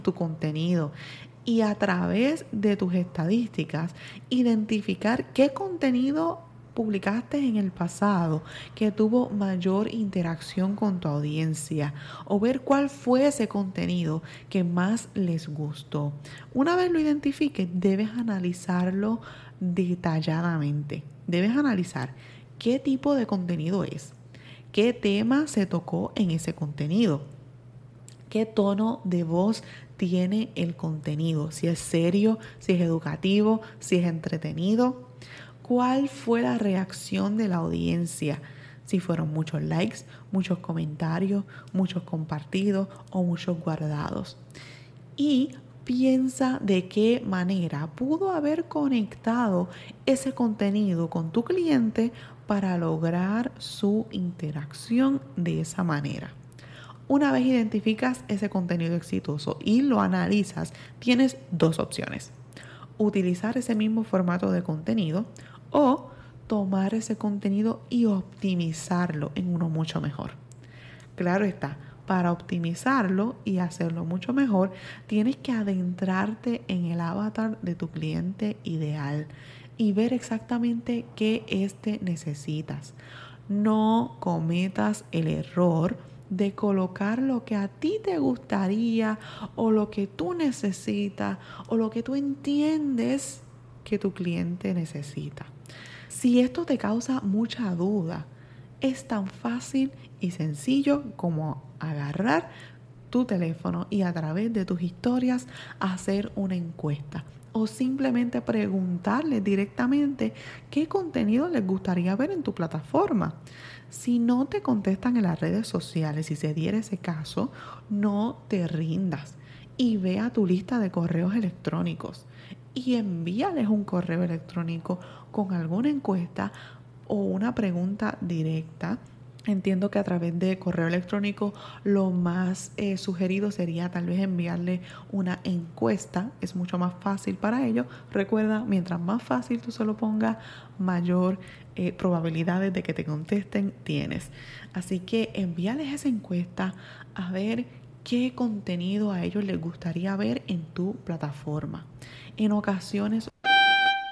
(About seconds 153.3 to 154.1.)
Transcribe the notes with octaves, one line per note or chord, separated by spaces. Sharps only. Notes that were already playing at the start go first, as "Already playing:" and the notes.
G5